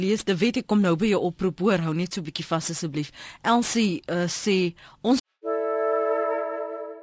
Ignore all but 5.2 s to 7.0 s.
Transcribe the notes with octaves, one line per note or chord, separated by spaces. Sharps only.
E4 A4 D5